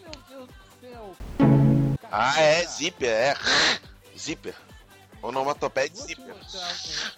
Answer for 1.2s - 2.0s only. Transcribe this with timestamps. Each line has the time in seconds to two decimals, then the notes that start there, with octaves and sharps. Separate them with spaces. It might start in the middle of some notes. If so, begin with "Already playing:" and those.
1.40 C#2 C#3 E3 A3 C#4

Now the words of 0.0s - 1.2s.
meu Deus do céu,